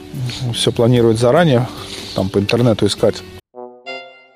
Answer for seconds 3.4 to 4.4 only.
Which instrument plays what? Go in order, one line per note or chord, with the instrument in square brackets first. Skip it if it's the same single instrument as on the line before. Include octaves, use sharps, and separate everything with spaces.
[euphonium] B2
[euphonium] C3 [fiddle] F5